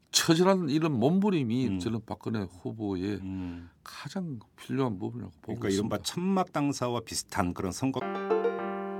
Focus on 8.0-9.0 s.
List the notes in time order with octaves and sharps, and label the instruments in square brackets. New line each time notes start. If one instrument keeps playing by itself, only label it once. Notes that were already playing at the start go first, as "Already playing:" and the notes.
[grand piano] G3 [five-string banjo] F4
[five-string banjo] G4
[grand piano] F4 [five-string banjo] A4
[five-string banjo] A#4
[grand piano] G3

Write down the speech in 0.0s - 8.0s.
처절한 이런 몸부림이 음. 저는 박근혜 후보의 음. 가장 필요한 부분이라고 보고 그러니까 있습니다. 이른바 천막 당사와 비슷한 그런 선거.